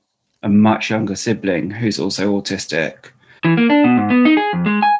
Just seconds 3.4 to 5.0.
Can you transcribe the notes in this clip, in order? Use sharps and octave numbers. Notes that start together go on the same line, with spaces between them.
E3
A#3
D4
B2
G#2
B3
D#4
G#4
F2
G#3
G#5